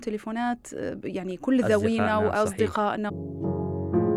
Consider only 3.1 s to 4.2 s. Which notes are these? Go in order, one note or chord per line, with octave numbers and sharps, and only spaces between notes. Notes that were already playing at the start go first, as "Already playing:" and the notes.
Already playing: F#2 C#3 E3
F#2 C#3 E3
A2 F3 G#3